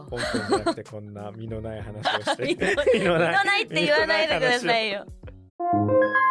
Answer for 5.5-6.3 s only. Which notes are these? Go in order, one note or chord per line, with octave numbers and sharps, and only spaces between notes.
F4
G#2
C5
G#6
C6